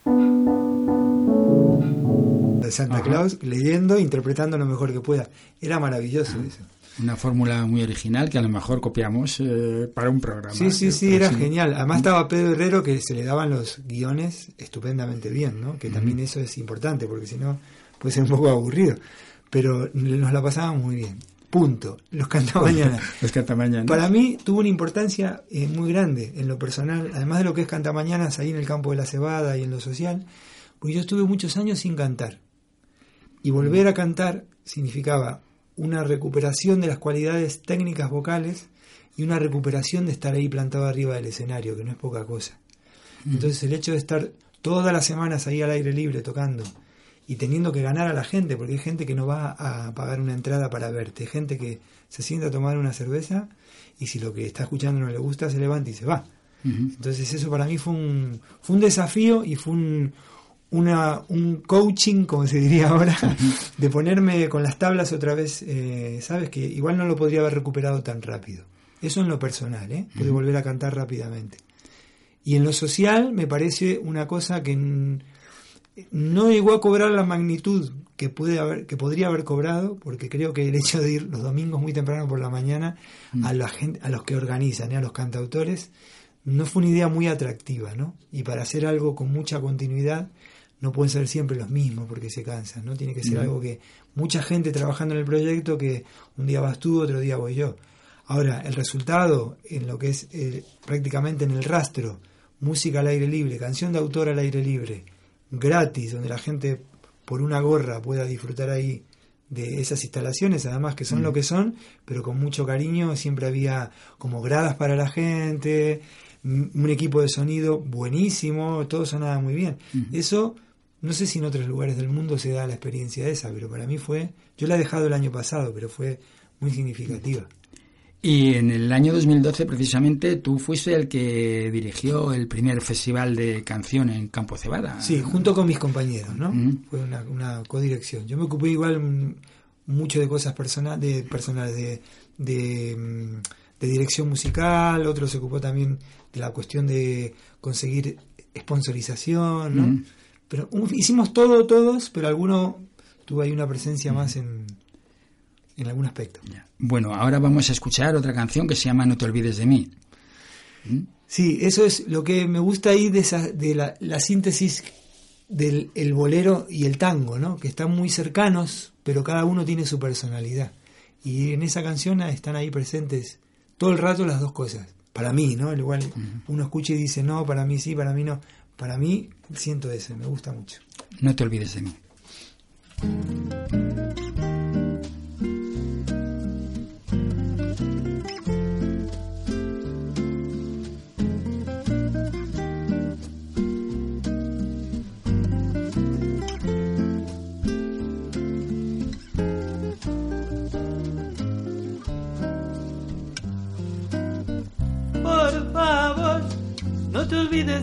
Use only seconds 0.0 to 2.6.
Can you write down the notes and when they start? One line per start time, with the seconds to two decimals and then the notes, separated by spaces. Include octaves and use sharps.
0.06 B3 D4
0.46 B3 D4
0.88 B3 D4
1.27 A3 C#4
1.48 C#3 E3
1.68 B2 D3
2.04 B2
2.09 A2 C#3
2.44 A2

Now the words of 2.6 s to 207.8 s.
de Santa. Claus, leyendo, interpretando lo mejor que pueda. Era maravilloso eso. Una fórmula muy original que a lo mejor copiamos eh, para un programa. Sí, sí, sí, Pero era genial. Además estaba Pedro Herrero que se le daban los guiones estupendamente bien, ¿no? Que también eso es importante, porque si no puede ser un poco aburrido. Pero nos la pasábamos muy bien. Punto. Los cantamañanas. Los Cantamañanas. Para mí tuvo una importancia eh, muy grande en lo personal, además de lo que es Cantamañanas ahí en el campo de la cebada y en lo social, porque yo estuve muchos años sin cantar. Y volver a cantar significaba una recuperación de las cualidades técnicas vocales y una recuperación de estar ahí plantado arriba del escenario, que no es poca cosa. Entonces el hecho de estar todas las semanas ahí al aire libre tocando y teniendo que ganar a la gente, porque hay gente que no va a pagar una entrada para verte, hay gente que se sienta a tomar una cerveza y si lo que está escuchando no le gusta se levanta y se va. Entonces eso para mí fue un, fue un desafío y fue un, una, un coaching, como se diría ahora, de ponerme con las tablas otra vez, eh, sabes que igual no lo podría haber recuperado tan rápido. Eso en lo personal, ¿eh? Pude volver a cantar rápidamente. Y en lo social me parece una cosa que no llegó a cobrar la magnitud que pude haber, que podría haber cobrado, porque creo que el hecho de ir los domingos muy temprano por la mañana a la gente, a los que organizan, ¿eh? a los cantautores, no fue una idea muy atractiva, ¿no? Y para hacer algo con mucha continuidad, no pueden ser siempre los mismos porque se cansan, ¿no? Tiene que ser algo que mucha gente trabajando en el proyecto que un día vas tú, otro día voy yo. Ahora, el resultado en lo que es eh, prácticamente en el rastro, música al aire libre, canción de autor al aire libre, gratis, donde la gente por una gorra pueda disfrutar ahí de esas instalaciones, además que son lo que son, pero con mucho cariño, siempre había como gradas para la gente, un equipo de sonido buenísimo, todo sonaba muy bien. Eso, no sé si en otros lugares del mundo se da la experiencia esa, pero para mí fue, yo la he dejado el año pasado, pero fue muy significativa. Y en el año 2012, precisamente, tú fuiste el que dirigió el primer festival de canción en Campo Cebada. Sí, junto con mis compañeros, ¿no? Fue una, una codirección. Yo me ocupé igual mm, mucho de cosas personales, de personales, de, de, mm, de dirección musical, otro se ocupó también de la cuestión de conseguir sponsorización, ¿no? Pero um, hicimos todo, todos, pero alguno tuvo ahí una presencia más en, en algún aspecto. Bueno, ahora vamos a escuchar otra canción que se llama No te olvides de mí. ¿Mm? Sí, eso es lo que me gusta ahí de, esa, de la, la síntesis del el bolero y el tango, ¿no? Que están muy cercanos, pero cada uno tiene su personalidad. Y en esa canción están ahí presentes todo el rato las dos cosas. Para mí, ¿no? Al igual uno escucha y dice, no, para mí sí, para mí no. Para mí siento eso, me gusta mucho. No te olvides de mí. Olvides